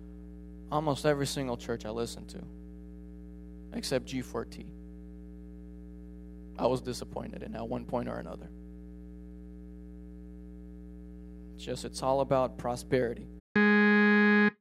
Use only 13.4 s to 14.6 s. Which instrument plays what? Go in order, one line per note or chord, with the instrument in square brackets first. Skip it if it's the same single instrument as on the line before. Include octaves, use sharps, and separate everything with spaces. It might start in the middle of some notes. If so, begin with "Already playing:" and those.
[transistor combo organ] G#3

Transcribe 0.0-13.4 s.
Almost every single church I listened to except G4T. I was disappointed in at one point or another. It's just it's all about prosperity.